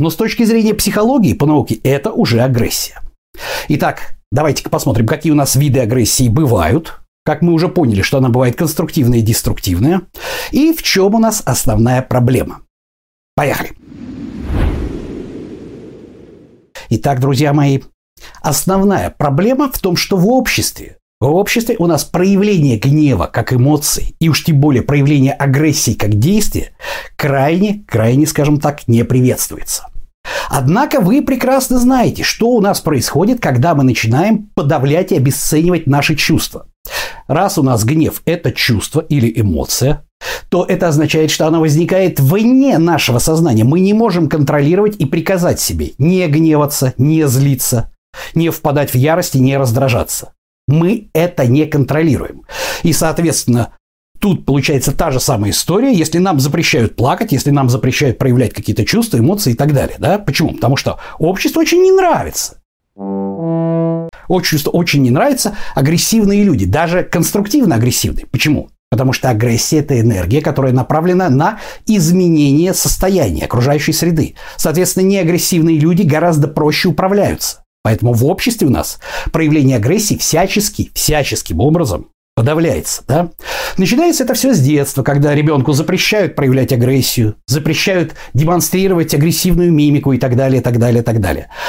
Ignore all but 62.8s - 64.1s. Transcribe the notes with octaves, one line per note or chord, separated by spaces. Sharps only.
G2
E3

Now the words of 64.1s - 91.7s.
Обществу очень не нравятся агрессивные люди, даже конструктивно агрессивные. Почему? Потому что агрессия– это энергия, которая направлена на изменение состояния окружающей среды. Соответственно, неагрессивные люди гораздо проще управляются. Поэтому в обществе у нас проявление агрессии всячески, всяческим образом подавляется. Да? Начинается это все с детства, когда ребенку запрещают проявлять агрессию, запрещают демонстрировать агрессивную мимику и так далее, так далее, так далее.